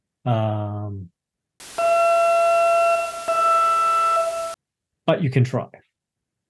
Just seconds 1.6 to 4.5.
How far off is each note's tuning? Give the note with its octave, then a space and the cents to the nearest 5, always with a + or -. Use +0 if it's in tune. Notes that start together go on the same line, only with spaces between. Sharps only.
E5 +45
E5 +15